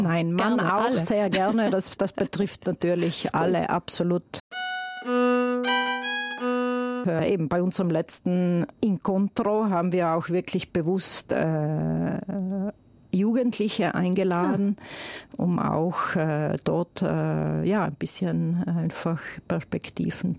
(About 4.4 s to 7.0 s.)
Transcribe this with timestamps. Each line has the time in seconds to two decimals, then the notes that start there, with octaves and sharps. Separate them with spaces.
4.53 F#5
5.04 B3
5.64 G5 B5
6.02 G#5
6.40 B3